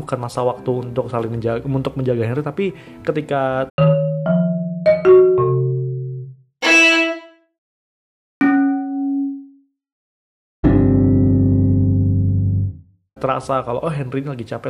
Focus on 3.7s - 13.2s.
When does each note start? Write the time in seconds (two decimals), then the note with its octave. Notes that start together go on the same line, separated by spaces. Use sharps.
3.78 D#3
4.26 F3
4.86 D#5
5.05 F#4
5.38 C3
6.62 E4
8.41 C#4
10.64 G1 F2 C3 D4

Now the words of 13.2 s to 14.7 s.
terasa kalau oh Henry ini lagi capek